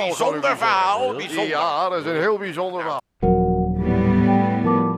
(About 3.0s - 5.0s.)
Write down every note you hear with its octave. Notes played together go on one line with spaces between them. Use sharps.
D#1 F3 F#3 F#4 A#4 F#5
A2 G3 B3 G4
G5
F3 A#4 A5 D6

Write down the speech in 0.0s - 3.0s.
bijzonder verhaal. Bijzonder. Ja, dat is een heel bijzonder verhaal.